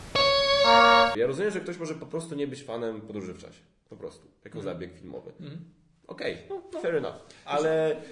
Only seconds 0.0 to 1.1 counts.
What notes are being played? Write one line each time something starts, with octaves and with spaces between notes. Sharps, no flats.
C#5
A#3